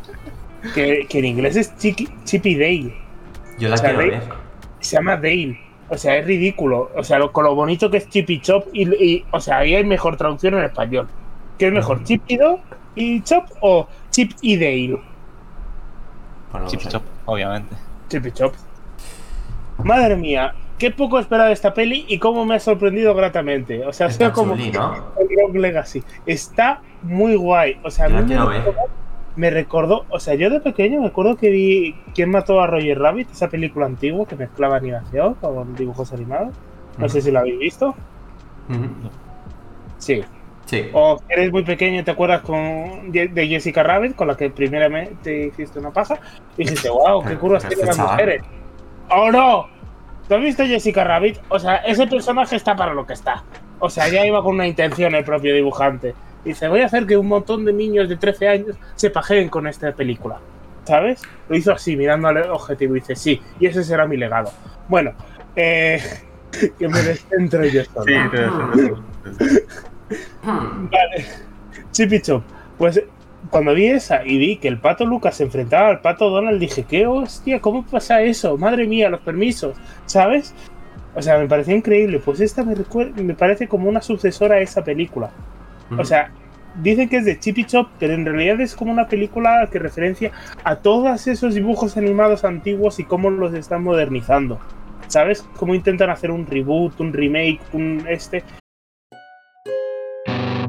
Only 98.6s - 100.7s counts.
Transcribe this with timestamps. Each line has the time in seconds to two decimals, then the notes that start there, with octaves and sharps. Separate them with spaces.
99.12 F#5
99.66 G#4 C5
100.28 G2 B2 G3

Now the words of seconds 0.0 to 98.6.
que, que en inglés es Chiqui- Chip y Dale. Yo la O sea, quiero de- ver. Se llama Dale. O sea, es ridículo. O sea, lo- con lo bonito que es Chip y Chop. Y, y- o sea, ahí hay mejor traducción en español. ¿Qué es mejor, Chip y, Do- y Chop o Chip y Dale? No lo Chip sé. Chop, obviamente. Chip y Chop. Madre mía, qué poco esperaba de esta peli y cómo me ha sorprendido gratamente. O sea, sido como chuli, ¿no? el Rock Legacy. Está muy guay. O sea, a mí me quiero ver. recordó, me recordó, o sea, yo de pequeño me acuerdo que vi ¿Quién mató a Roger Rabbit? Esa película antigua que mezclaba animación con dibujos animados. No sé si la habéis visto. Sí. Sí. O eres muy pequeño y te acuerdas con, de Jessica Rabbit, con la que primeramente hiciste una paja, y dijiste, wow, qué curvas tienen las este chaval. mujeres. ¡Oh no! ¿Tú has visto Jessica Rabbit? O sea, ese personaje está para lo que está. O sea, ya iba con una intención el propio dibujante. Dice, voy a hacer que un montón de niños de 13 años se pajeen con esta película. ¿Sabes? Lo hizo así, mirando al objetivo. Dice, sí, y ese será mi legado. Bueno, eh, que me descentro yo solo. Vale. Chip y Chop. Pues cuando vi esa y vi que el pato Lucas se enfrentaba al pato Donald, dije, ¿qué hostia? ¿Cómo pasa eso? Madre mía, los permisos, ¿sabes? O sea, me parecía increíble. Pues esta me, me parece como una sucesora a esa película. O sea, dicen que es de Chip y Chop, pero en realidad es como una película que referencia a todos esos dibujos animados antiguos y cómo los están modernizando. ¿Sabes? Cómo intentan hacer un reboot, un remake, un este.